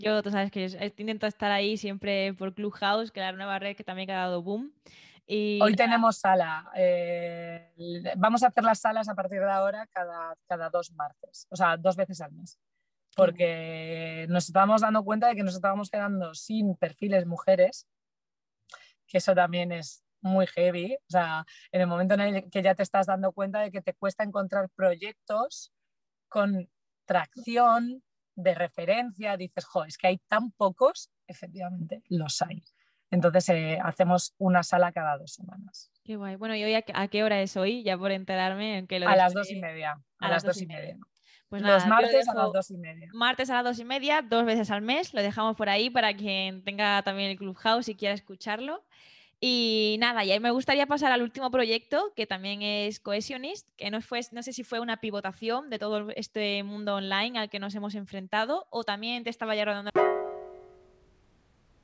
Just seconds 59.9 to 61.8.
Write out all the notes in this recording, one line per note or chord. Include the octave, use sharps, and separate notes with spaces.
F#4 G#4 C#5 D#5 F5 B5